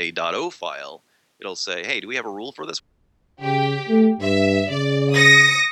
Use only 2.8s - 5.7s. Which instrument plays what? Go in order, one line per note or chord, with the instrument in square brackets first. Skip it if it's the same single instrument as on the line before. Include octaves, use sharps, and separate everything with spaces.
[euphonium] C#3 [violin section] G4
[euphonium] A3
[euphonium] G2 [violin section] E5
[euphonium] C#3 [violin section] D5
[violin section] D#6 A#6 C#7